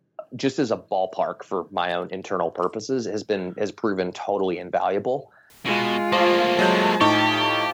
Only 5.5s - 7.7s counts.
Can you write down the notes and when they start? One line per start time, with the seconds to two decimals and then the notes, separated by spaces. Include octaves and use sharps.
5.66 B2 G#3 F4
6.12 F3 A3 A#3
6.59 F#3 G#3 A5 G6
7.01 A2 D#4 G4 C#6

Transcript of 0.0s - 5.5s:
just as a ballpark for my own internal purposes has been has proven totally invaluable